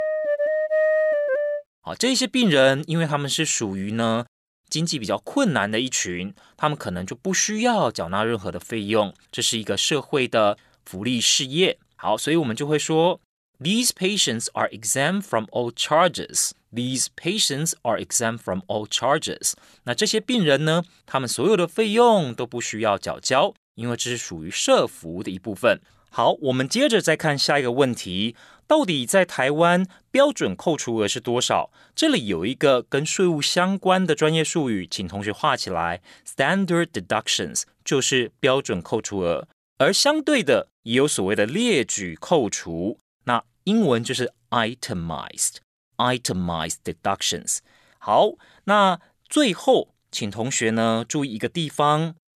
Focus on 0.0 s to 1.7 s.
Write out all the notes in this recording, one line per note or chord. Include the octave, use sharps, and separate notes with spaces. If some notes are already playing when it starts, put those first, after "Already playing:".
Already playing: D#5
D5
D5
D#5
D#5
D5
C5
D5